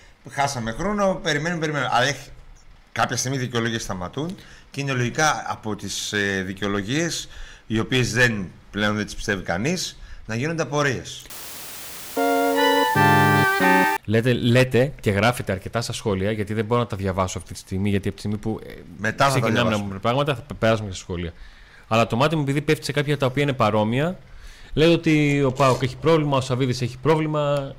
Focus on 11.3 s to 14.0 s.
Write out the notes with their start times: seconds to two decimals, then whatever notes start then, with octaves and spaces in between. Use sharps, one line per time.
12.17 C#4 A#4 F5
12.57 B4 A5 B5
12.95 G#2 D3 F4 G4 A5
13.60 F#3 C#4 D#4 G4 A5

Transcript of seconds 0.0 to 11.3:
Χάσαμε χρόνο. Περιμένουμε, περιμένουμε. Αλλά έχει, κάποια στιγμή οι δικαιολογίες σταματούν και είναι λογικά από τις ε, δικαιολογίες οι οποίες δεν, πλέον δεν τις πιστεύει κανείς να γίνονται απορίες.